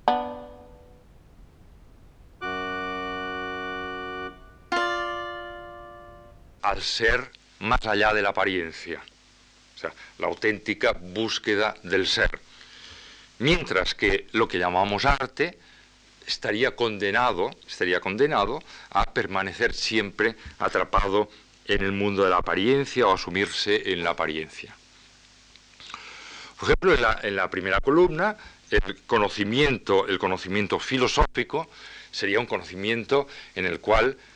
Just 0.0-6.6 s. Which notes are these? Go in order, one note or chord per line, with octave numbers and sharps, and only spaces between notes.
B3 D4
F#2 F#4 D6 F#6
F4 D5